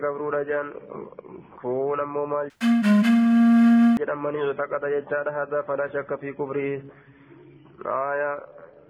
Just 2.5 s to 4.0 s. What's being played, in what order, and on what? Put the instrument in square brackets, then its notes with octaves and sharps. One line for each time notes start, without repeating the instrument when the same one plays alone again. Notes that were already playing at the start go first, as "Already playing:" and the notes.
[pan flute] A#3
G#3
A#3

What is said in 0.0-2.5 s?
كفر رجان كون أمو مال